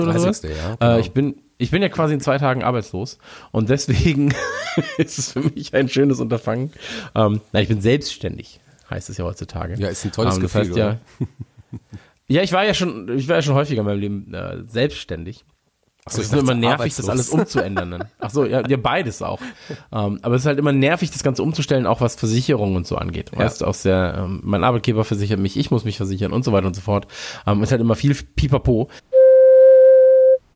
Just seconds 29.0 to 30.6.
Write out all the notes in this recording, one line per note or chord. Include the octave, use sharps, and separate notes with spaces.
C5